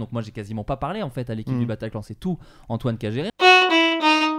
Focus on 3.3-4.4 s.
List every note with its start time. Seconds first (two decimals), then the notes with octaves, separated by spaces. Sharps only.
3.41 F#4
3.71 E4
4.02 D#4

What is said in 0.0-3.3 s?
Donc moi, j'ai quasiment pas parlé en fait à l'équipe Mhm. du Bataclan. C'est tout Antoine qui a géré.